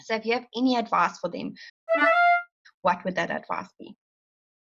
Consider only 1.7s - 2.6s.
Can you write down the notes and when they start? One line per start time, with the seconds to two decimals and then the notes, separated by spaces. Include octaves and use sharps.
1.89 E5
1.97 D4
2.04 E5
2.12 F5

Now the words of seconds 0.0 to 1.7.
So, if you have any advice for them,